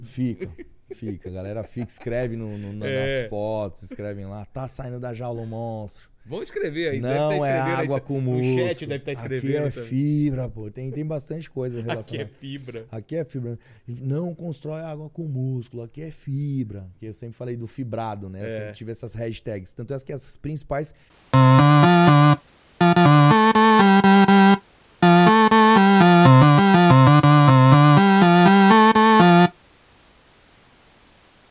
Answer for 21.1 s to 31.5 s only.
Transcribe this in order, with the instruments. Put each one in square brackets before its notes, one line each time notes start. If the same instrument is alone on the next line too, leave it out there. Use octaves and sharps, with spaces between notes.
[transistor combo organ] C3
D3
F3
D3
F3
F3
D3
A3
A3
G3
G3
G3
F3
A3
A3
G3
F3
C3
D3
G3
F3
C3
D3
D3
C3
D3
G3
F3
G3
A3
A3
F3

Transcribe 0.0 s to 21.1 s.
Fica, fica. A galera fica, escreve no, no- na- É. nas fotos, escrevem lá, tá saindo da jaula o monstro. Vão escrever aí. deve Não tá é escrevendo aí, água tá- com músculo. chat deve estar Aqui escrevendo. é também. fibra, pô. Tem, tem bastante coisa Aqui relacionada. é fibra. Aqui é fibra. Não constrói água com músculo, aqui é fibra. Que eu sempre falei do fibrado, né? É. sempre tive essas hashtags. Tanto é que essas principais